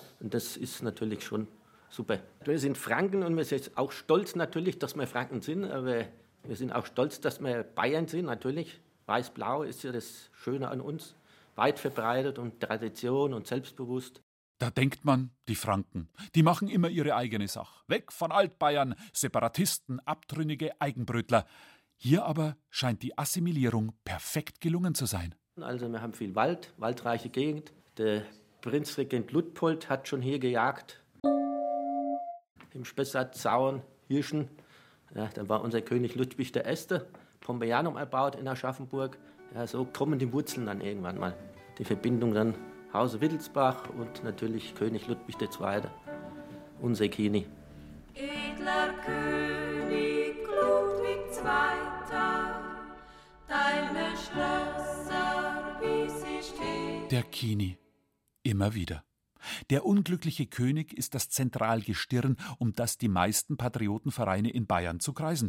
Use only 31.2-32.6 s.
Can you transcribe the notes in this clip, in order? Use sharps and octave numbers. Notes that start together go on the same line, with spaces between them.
C#4 D5 F5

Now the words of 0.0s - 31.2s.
Und das ist natürlich schon super. Wir sind Franken und wir sind auch stolz natürlich, dass wir Franken sind, aber wir sind auch stolz, dass wir Bayern sind, natürlich. Weiß-Blau ist ja das Schöne an uns weit verbreitet und Tradition und selbstbewusst. Da denkt man, die Franken, die machen immer ihre eigene Sache. Weg von Altbayern, Separatisten, abtrünnige Eigenbrötler. Hier aber scheint die Assimilierung perfekt gelungen zu sein. Also wir haben viel Wald, waldreiche Gegend. Der Prinzregent Ludpold hat schon hier gejagt,